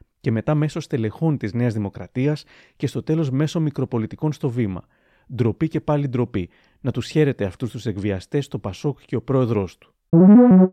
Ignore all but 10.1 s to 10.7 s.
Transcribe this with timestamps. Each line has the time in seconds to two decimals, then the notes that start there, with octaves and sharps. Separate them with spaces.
10.13 E3
10.20 F#3
10.28 G#3
10.35 B3
10.51 F#3